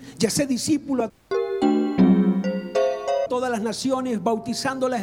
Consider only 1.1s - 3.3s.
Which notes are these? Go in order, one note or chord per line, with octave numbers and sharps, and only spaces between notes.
G4 A#4
A3 D4 F#4 G5
F#3 G3 C4 F4 G#4
C5
G#4 C5 E5 F5 C#6
C#5 F5